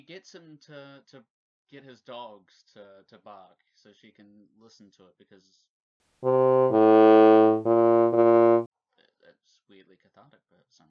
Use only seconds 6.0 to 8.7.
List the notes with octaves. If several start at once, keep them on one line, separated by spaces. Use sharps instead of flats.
C3
A2
A#2
A#2